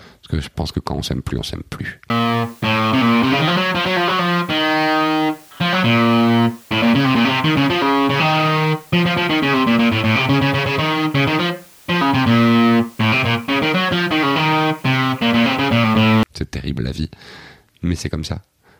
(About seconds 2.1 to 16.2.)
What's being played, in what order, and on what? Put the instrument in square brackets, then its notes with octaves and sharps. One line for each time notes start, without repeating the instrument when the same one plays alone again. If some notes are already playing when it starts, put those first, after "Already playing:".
Already playing: [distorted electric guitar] A#2
A2
C3
A#2
C3
C#3
D#3
F3
F#3
F3
F#3
F3
F#3
F3
D#3
F3
F#3
A#2
A2
A#2
C#3
C3
A#2
C3
D#3
C#3
F3
C#3
C#3
D#3
F3
F3
F3
D#3
C#3
C3
A#2
A#2
A2
A2
C3
C#3
C#3
C#3
C#3
D#3
C#3
D#3
F3
F3
C#3
C3
A#2
A2
C3
A#2
C#3
D#3
F#3
F3
D#3
C#3
D#3
C3
A#2
A#2
C3
C#3
A#2
A2
A2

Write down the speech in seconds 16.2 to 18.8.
C'est terrible la vie, mais c'est comme ça.